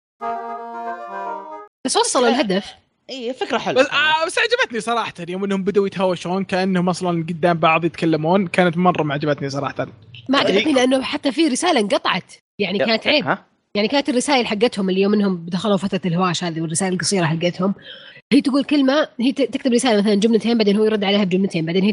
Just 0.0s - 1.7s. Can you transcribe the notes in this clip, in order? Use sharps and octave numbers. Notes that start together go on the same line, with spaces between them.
A#3 G#4
G4
A#3
G#4
A#3
F4 A#4
C5
F4
D5
G3 C5
D#4 A#4
D#4
G#4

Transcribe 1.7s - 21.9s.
بس وصلوا الهدف. اي فكرة حلوة. بس, آه بس عجبتني صراحة يوم إنهم بدوا يتهاوشون كأنهم أصلا قدام بعض يتكلمون كانت مرة ما عجبتني صراحة. ما عجبتني لأنه حتى في رسالة انقطعت. يعني كانت عيب. ها؟ يعني كانت الرسائل حقتهم اللي يوم إنهم دخلوا فترة الهواش هذه والرسائل القصيرة حقتهم هي تقول كلمة هي تكتب رسالة مثلا جملتين بعدين هو يرد عليها بجملتين بعدين هي